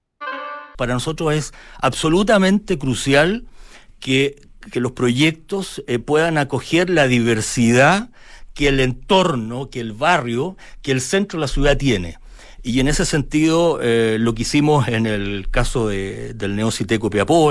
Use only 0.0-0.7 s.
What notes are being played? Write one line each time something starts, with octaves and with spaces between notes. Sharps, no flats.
D4
C5
C#4
D4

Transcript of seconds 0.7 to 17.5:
Para nosotros es absolutamente crucial que, los proyectos eh, puedan acoger la diversidad que el entorno, que el barrio, que el centro de la ciudad tiene. Y en ese sentido, eh, lo que hicimos en el caso de, del Neociteco Piapó,